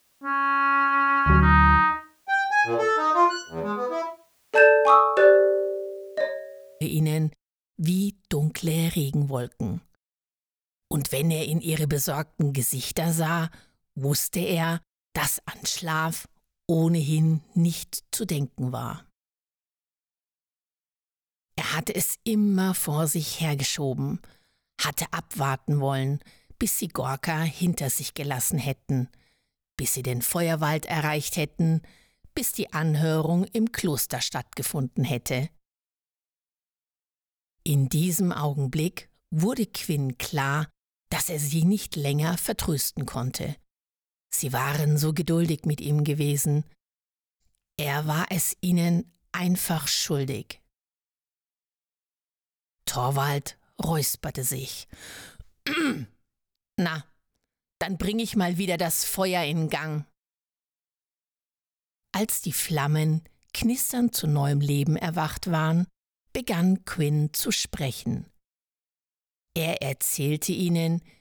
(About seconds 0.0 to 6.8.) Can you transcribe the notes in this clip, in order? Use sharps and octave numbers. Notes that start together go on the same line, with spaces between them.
C#4
D2 F#3
D#4
G5
G#5
A#2
A4
D#4
F4
F#6
E2
G#3
B3
E4
A4 D5 A5 G6 A6 E7
G#5 C#6 D#6 E6
G4 C5 D5 F#6 A6
C#5 D#5